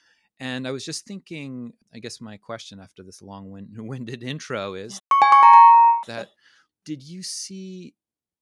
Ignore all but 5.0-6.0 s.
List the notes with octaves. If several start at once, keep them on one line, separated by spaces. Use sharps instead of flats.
C#6
G#5
C#6
A#5
A#5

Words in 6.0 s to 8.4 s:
that did you see